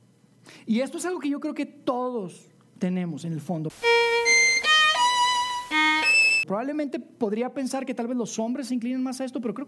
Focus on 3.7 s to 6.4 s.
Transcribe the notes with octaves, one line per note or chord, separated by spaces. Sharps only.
A#4
C7
D#5
B5
D#4
E7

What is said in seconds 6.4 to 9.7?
Probablemente podría pensar que tal vez los hombres se inclinen más a esto, pero creo